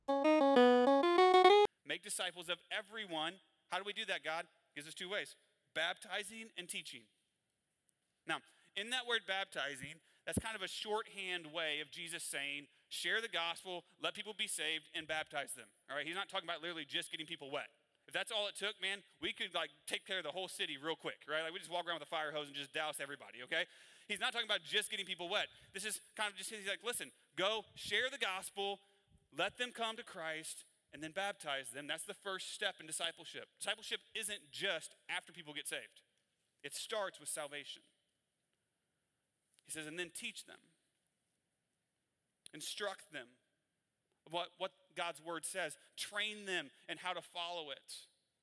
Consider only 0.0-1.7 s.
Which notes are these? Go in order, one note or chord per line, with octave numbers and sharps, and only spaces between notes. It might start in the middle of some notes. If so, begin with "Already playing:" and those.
C#4
D#4
C#4
B3
C#4
F4
F#4
F#4
F#4
G#4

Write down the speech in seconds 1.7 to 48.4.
Make disciples of everyone. How do we do that, God? Gives us two ways baptizing and teaching. Now, in that word baptizing, that's kind of a shorthand way of Jesus saying, share the gospel, let people be saved, and baptize them. All right, he's not talking about literally just getting people wet. If that's all it took, man, we could like take care of the whole city real quick, right? Like we just walk around with a fire hose and just douse everybody, okay? He's not talking about just getting people wet. This is kind of just, he's like, listen, go share the gospel, let them come to Christ, and then baptize them. That's the first step in discipleship. Discipleship isn't just after people get saved, it starts with salvation. He says, and then teach them, instruct them what, what God's word says, train them and how to follow it.